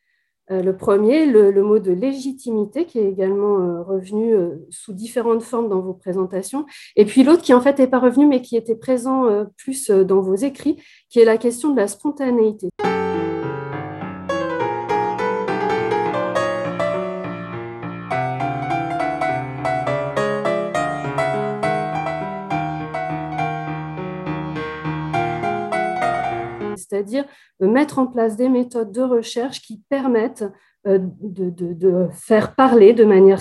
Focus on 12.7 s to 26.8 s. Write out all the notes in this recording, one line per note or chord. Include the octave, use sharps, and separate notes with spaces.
G#4
F#2 G4 A4
E3
C#3
G#1
F#2
E3 C#5
C5
B4
A#2 G#4 A#4
B1 G#4 A#4
G3 A4 B4
B1 G4 A4
G#4
G4 A4
A#2
G#4 A#4
B1
C5 D5
A#2 C#5 D#5
A#1
D5 E5
F#3
A#1
A#2
A#1
C3 E5 F#5
D2 F5 G5
F#5
E3 F5 G5
F5
D2 E5 F#5
E5 F#5
C3
D2
E5 F#5
C#3 D5 E5
G#3 C#5 D#5
F3 D5 E5
D2 D#5 F5
C#3
E5 F#5
G#3
D#3 E5 F#5
D#2 G5
E5 F#5
G3
D#2 F5 G5
D#3
E5 F#5
D#2
F#5
D#3 F5 G5
D#2
F#3
D#2
D#3
D#2
A#2 F5 G5
G#3 F5 G5
F3 E5 F#5
F#5
C2 D#5 F5
F#5
F5 G5
A#2
G#3